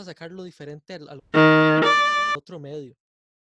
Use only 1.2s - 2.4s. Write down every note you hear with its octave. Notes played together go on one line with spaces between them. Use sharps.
D#3
D5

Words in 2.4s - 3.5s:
otro medio?